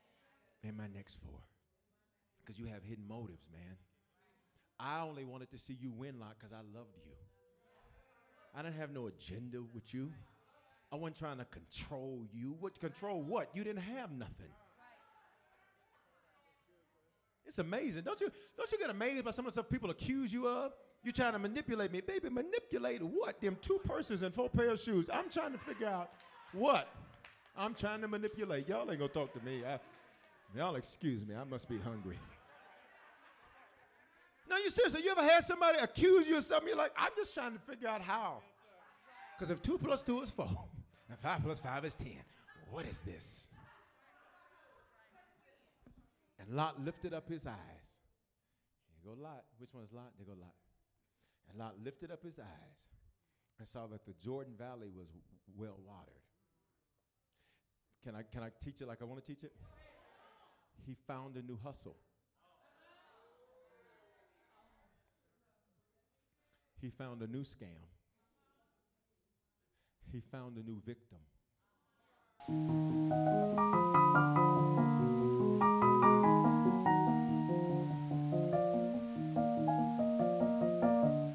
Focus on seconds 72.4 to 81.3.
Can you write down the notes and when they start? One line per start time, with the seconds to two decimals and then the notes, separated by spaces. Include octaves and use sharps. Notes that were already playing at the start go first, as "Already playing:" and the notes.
Already playing: F5 G#5
72.48 D#3
72.69 D#3
72.90 D#3
73.11 D#3 D#5 F#5
73.26 D#5 F#5
73.32 G#3
73.42 D#5
73.52 G#3
73.58 A#5 D6
73.73 F3 B5 D#6
73.94 D3 B5 D#6
74.15 D3 D6 F6
74.36 F3 B5 D#6
74.57 D3
74.77 A#3
74.99 B2
75.20 B2
75.40 G#3
75.61 G#3 A#5 D6
75.82 B2 B5 D#6
76.02 G#3 A#5 D6
76.23 D#3 G#5 B5
76.44 A#3
76.65 F#3
76.85 D#3 F#5 A#5
77.07 A#3
77.28 D#3
77.49 F3
77.70 D3
77.90 D3
78.11 D3
78.32 F3 D#5
78.53 F3 D5 F5
78.74 A#3
78.94 A#3
79.16 D#3
79.36 A#3 D5 F5
79.57 D#3
79.67 F5 G#5
79.78 A#3
79.98 A#3 D#5
80.19 F3 D5 F5
80.40 A#3 D#5
80.61 F3 D#5
80.82 A#3 D5 F5
81.03 D3 D#5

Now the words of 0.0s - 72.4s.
in my next four. Because you have hidden motives, man. I only wanted to see you win lot because I loved you. I didn't have no agenda with you. I wasn't trying to control you. What control what? You didn't have nothing. It's amazing. Don't you don't you get amazed by some of the stuff people accuse you of? You trying to manipulate me. Baby, manipulate what? Them two persons and four pair of shoes. I'm trying to figure out what I'm trying to manipulate. Y'all ain't gonna talk to me. I, y'all excuse me. I must be hungry. No, you seriously, you ever had somebody accuse you of something? You're like, I'm just trying to figure out how. Because if two plus two is four, and five plus five is ten, what is this? And Lot lifted up his eyes. Here go Lot. Which one is Lot? There go Lot. And Lot lifted up his eyes and saw that the Jordan Valley was w- well watered. Can I, can I teach it like I want to teach it? He found a new hustle. He found a new scam. He found a new victim.